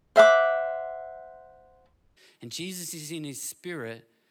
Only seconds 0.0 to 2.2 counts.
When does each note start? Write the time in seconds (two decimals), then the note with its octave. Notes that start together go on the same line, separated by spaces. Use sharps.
0.16 C5 E5 F#5 D6